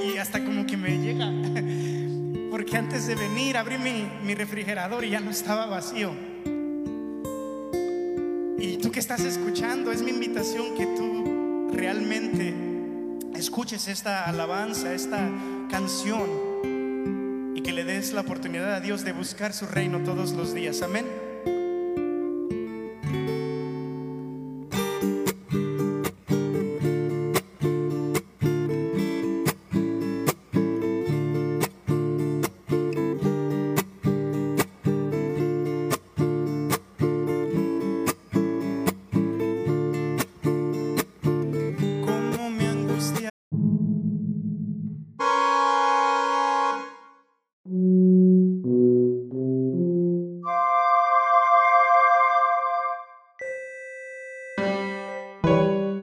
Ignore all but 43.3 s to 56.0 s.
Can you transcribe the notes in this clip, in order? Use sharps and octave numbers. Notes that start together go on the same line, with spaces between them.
A2 D#3 E3 G#3 A3
C#4 A#4 B4 G#5 C6 C#6
F#3
B2
C3
F3
C5 F5 C6 D6
C5 B6
G3
E3 G3 B4 C#5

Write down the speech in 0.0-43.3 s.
y hasta como que me llega. Porque antes de venir abrí mi, mi refrigerador y ya no estaba vacío. Y tú que estás escuchando, es mi invitación que tú realmente escuches esta alabanza, esta canción des la oportunidad a Dios de buscar su reino todos los días. Amén.